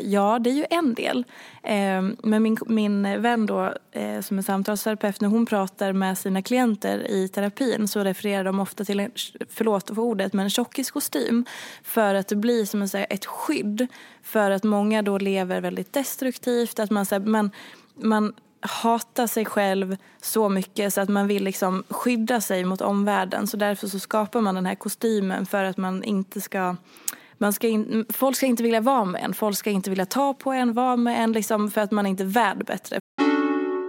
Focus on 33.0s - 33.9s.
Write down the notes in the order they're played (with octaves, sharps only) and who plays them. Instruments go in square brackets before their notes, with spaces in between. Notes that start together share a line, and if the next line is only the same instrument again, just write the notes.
[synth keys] C#4 D4 F#4 A4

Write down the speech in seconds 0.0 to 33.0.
ja, det är ju en del. Eh, men min, min vän då, eh, som är samtalsterapeut, när hon pratar med sina klienter i terapin så refererar de ofta till, en, förlåt för ordet, men en tjockiskostym. För att det blir som säga, ett skydd. För att många då lever väldigt destruktivt. Att man, så här, man, man hatar sig själv så mycket så att man vill liksom skydda sig mot omvärlden. Så därför så skapar man den här kostymen för att man inte ska man ska in, folk ska inte vilja vara med en. Folk ska inte vilja ta på en, vara med en liksom för att man inte är värd bättre.